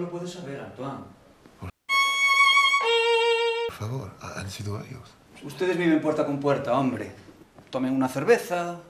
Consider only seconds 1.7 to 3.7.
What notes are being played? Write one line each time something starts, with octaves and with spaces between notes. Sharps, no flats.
C#6
A#4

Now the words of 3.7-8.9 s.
favor, han sido ellos. Ustedes viven puerta con puerta, hombre. Tomen una cerveza,